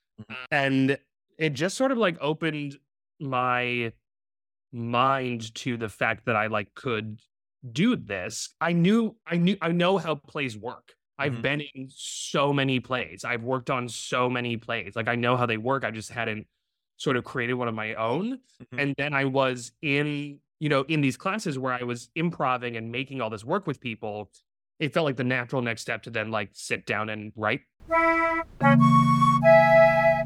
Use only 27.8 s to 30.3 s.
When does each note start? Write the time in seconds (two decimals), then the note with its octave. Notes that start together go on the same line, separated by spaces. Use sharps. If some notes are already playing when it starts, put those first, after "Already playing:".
27.89 E4
28.61 C#3 E3 A#3 C#4
28.80 C#6
29.42 E5 G#5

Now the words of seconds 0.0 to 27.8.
Mhm. And it just sort of like opened my mind to the fact that I like could do this. I knew I knew I know how plays work. I've Mhm. been in so many plays. I've worked on so many plays. Like I know how they work. I just hadn't sort of created one of my own. Mhm. And then I was in, you know, in these classes where I was improving and making all this work with people. It felt like the natural next step to then like sit down and write